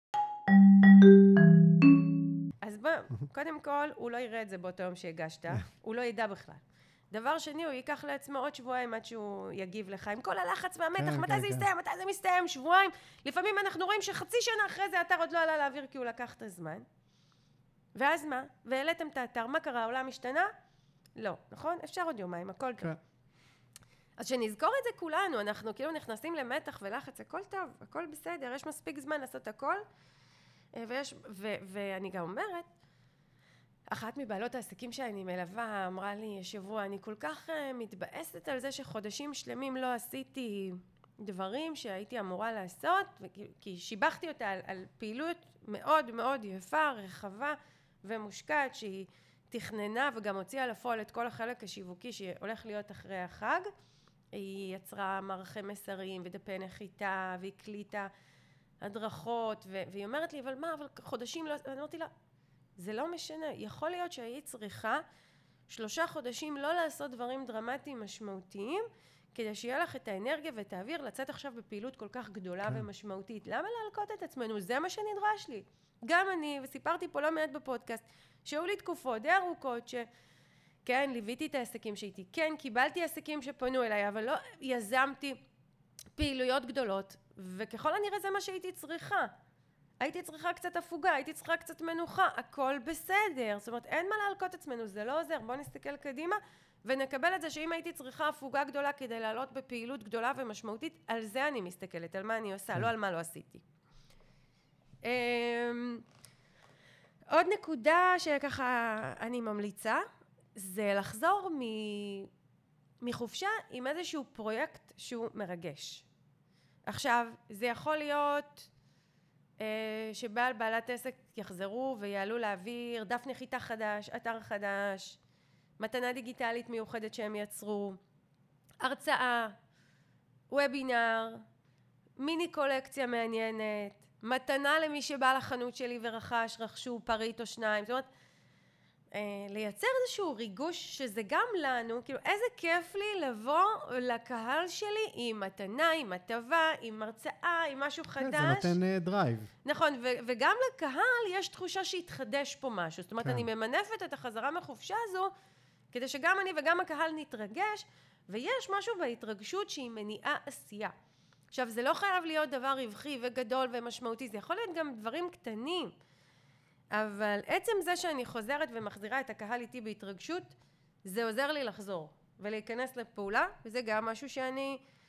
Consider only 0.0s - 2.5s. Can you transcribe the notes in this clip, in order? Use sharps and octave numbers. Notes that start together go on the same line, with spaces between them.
G#5
G3
G3
G4
E3
C#4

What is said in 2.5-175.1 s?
אז בוא, קודם כל, הוא לא יראה את זה באותו יום שהגשת, הוא לא ידע בכלל. דבר שני, הוא ייקח לעצמו עוד שבועיים עד שהוא יגיב לך, עם כל הלחץ והמתח, כן, מתי כן, זה כן. יסתיים, מתי זה מסתיים, שבועיים. לפעמים אנחנו רואים שחצי שנה אחרי זה האתר עוד לא עלה לאוויר כי הוא לקח את הזמן. ואז מה? והעליתם את האתר, מה קרה? העולם השתנה? לא, נכון? אפשר עוד יומיים, הכל טוב. כן. אז שנזכור את זה כולנו, אנחנו כאילו נכנסים למתח ולחץ, הכל טוב, הכל בסדר, יש מספיק זמן לעשות הכל. אה, ויש, ו, ואני גם אומרת, אחת מבעלות העסקים שאני מלווה אמרה לי השבוע, אני כל כך אה, מתבאסת על זה שחודשים שלמים לא עשיתי דברים שהייתי אמורה לעשות, כי שיבחתי אותה על, על פעילות מאוד מאוד יפה, רחבה, ומושקעת שהיא תכננה וגם הוציאה לפועל את כל החלק השיווקי שהולך להיות אחרי החג. היא יצרה מערכי מסרים ודפי נחיתה והקליטה הדרכות והיא אומרת לי אבל מה אבל חודשים לא אני אמרתי לה זה לא משנה יכול להיות שהיית צריכה שלושה חודשים לא לעשות דברים דרמטיים משמעותיים כדי שיהיה לך את האנרגיה ואת האוויר לצאת עכשיו בפעילות כל כך גדולה כן. ומשמעותית למה להלקות את עצמנו זה מה שנדרש לי גם אני, וסיפרתי פה לא מעט בפודקאסט, שהיו לי תקופות די ארוכות ש... כן, ליוויתי את העסקים שהייתי, כן, קיבלתי עסקים שפנו אליי, אבל לא יזמתי פעילויות גדולות, וככל הנראה זה מה שהייתי צריכה. הייתי צריכה קצת הפוגה, הייתי צריכה קצת מנוחה, הכל בסדר. זאת אומרת, אין מה להלקות עצמנו, זה לא עוזר. בואו נסתכל קדימה ונקבל את זה שאם הייתי צריכה הפוגה גדולה כדי לעלות בפעילות גדולה ומשמעותית, על זה אני מסתכלת, על מה אני עושה, כן. לא על מה לא עשיתי. אמ, עוד נקודה שככה אני ממליצה, זה לחזור מ... מחופשה עם איזשהו פרויקט שהוא מרגש. עכשיו, זה יכול להיות שבעל בעלת עסק יחזרו ויעלו להעביר דף נחיתה חדש, אתר חדש, מתנה דיגיטלית מיוחדת שהם יצרו, הרצאה, וובינר, מיני קולקציה מעניינת, מתנה למי שבא לחנות שלי ורכש, רכשו פריט או שניים, זאת אומרת, אה, לייצר איזשהו ריגוש שזה גם לנו, כאילו איזה כיף לי לבוא לקהל שלי עם מתנה, עם הטבה, עם הרצאה, עם משהו כן, חדש. זה נותן אה, drive. נכון, ו- וגם לקהל יש תחושה שהתחדש פה משהו. זאת אומרת, כן. אני ממנפת את החזרה מחופשה הזו, כדי שגם אני וגם הקהל נתרגש, ויש משהו בהתרגשות שהיא מניעה עשייה. עכשיו, זה לא חייב להיות דבר רווחי וגדול ומשמעותי, זה יכול להיות גם דברים קטנים. אבל עצם זה שאני חוזרת ומחזירה את הקהל איתי בהתרגשות, זה עוזר לי לחזור ולהיכנס לפעולה, וזה גם משהו שאני